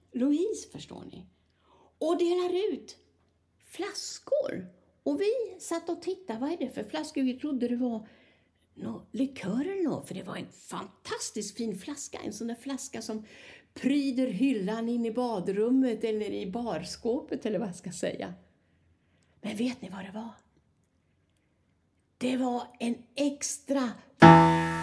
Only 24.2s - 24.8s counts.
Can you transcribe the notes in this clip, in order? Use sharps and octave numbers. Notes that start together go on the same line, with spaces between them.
E2 E3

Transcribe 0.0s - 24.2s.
Louise förstår ni, och delar ut flaskor. Och vi satt och tittade, vad är det för flaskor? Vi trodde det var no, likör eller något, för det var en fantastiskt fin flaska. En sån där flaska som pryder hyllan in i badrummet eller i barskåpet eller vad jag ska säga. Men vet ni vad det var? Det var en extra